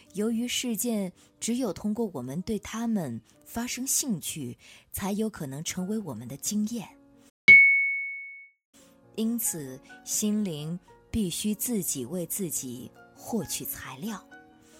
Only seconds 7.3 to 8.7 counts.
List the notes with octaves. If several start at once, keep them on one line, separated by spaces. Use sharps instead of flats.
C#7